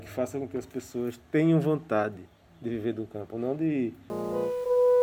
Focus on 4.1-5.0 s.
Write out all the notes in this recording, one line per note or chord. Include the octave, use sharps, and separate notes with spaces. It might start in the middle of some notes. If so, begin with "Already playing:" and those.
Already playing: A#2 F3 G#3
B4
B4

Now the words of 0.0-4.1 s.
Que façam com que as pessoas tenham vontade de viver do campo, não de